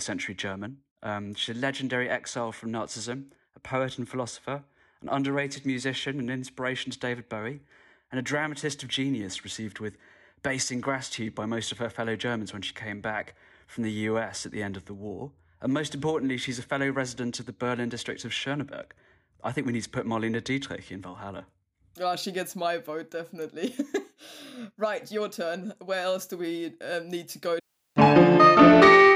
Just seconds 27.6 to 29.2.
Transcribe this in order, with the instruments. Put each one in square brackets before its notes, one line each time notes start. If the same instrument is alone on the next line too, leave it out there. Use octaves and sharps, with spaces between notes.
[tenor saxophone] D3 [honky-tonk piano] A3 G#5
[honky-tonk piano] F3
[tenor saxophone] D#5
[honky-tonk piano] F3 D4 A4 [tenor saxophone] A3
[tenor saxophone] G4 [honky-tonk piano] D#6 A#6 C#7